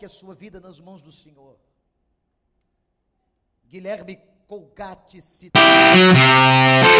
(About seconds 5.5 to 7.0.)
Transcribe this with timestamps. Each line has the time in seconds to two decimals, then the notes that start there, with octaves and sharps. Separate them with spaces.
5.55 E4 G4
5.93 F#3
6.14 C3
6.83 A4 C5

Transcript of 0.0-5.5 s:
a sua vida nas mãos do Senhor. Guilherme Colgate se